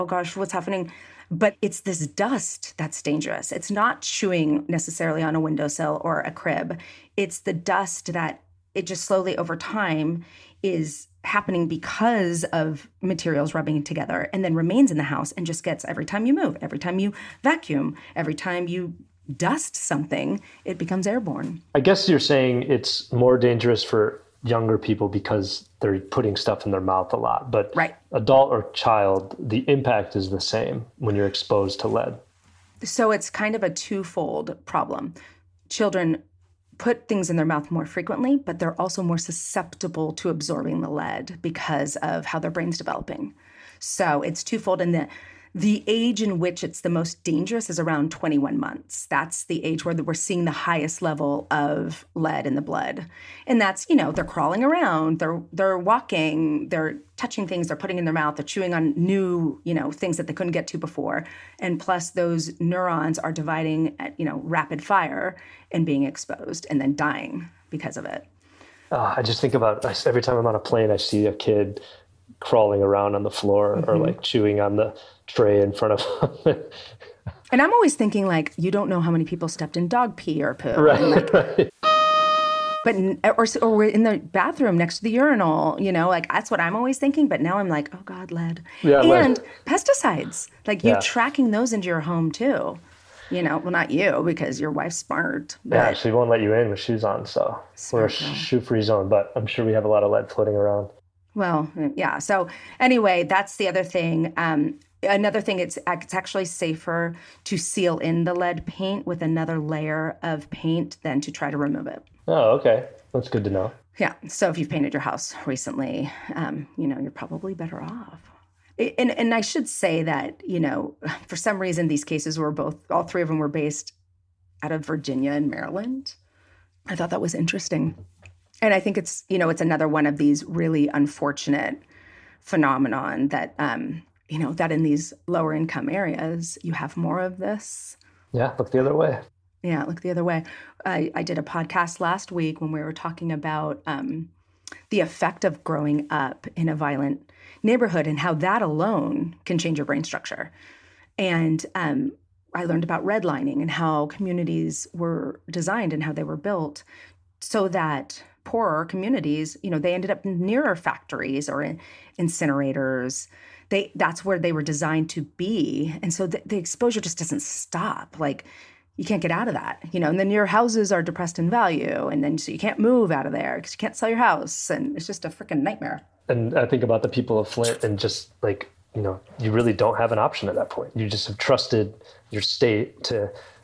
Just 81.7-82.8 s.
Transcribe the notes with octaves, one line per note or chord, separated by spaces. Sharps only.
D#5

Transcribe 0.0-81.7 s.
Oh gosh, what's happening? But it's this dust that's dangerous. It's not chewing necessarily on a windowsill or a crib. It's the dust that it just slowly over time is happening because of materials rubbing together and then remains in the house and just gets every time you move, every time you vacuum, every time you dust something, it becomes airborne. I guess you're saying it's more dangerous for younger people because they're putting stuff in their mouth a lot. But right. adult or child, the impact is the same when you're exposed to lead. So it's kind of a twofold problem. Children put things in their mouth more frequently, but they're also more susceptible to absorbing the lead because of how their brain's developing. So it's twofold in that the age in which it's the most dangerous is around 21 months. That's the age where we're seeing the highest level of lead in the blood. And that's, you know, they're crawling around, they're they're walking, they're touching things, they're putting in their mouth, they're chewing on new, you know, things that they couldn't get to before. And plus those neurons are dividing at, you know, rapid fire and being exposed and then dying because of it. Uh, I just think about every time I'm on a plane, I see a kid crawling around on the floor mm-hmm. or like chewing on the tray in front of them. and I'm always thinking like, you don't know how many people stepped in dog pee or poo, right? Like, right.